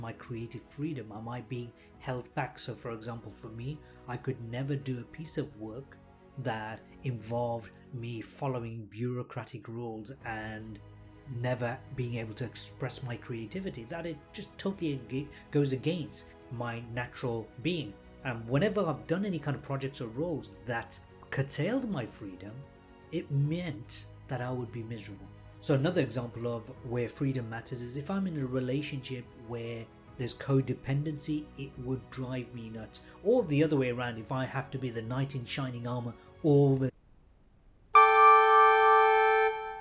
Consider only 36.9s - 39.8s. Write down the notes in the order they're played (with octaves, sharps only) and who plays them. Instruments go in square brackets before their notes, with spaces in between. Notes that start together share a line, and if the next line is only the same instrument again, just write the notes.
[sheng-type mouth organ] A4 G5 [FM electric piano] D6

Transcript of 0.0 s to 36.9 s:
my creative freedom? Am I being held back? So, for example, for me, I could never do a piece of work that involved me following bureaucratic rules and never being able to express my creativity. That it just totally goes against my natural being. And whenever I've done any kind of projects or roles that curtailed my freedom, it meant that I would be miserable. So, another example of where freedom matters is if I'm in a relationship where there's codependency, it would drive me nuts. Or the other way around, if I have to be the knight in shining armor all the